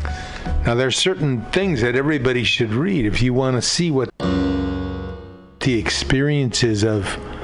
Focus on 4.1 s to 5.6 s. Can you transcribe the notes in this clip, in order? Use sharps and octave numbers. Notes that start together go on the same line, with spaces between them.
C#2 F#2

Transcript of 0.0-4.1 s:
Now there are certain things that everybody should read if you want to see what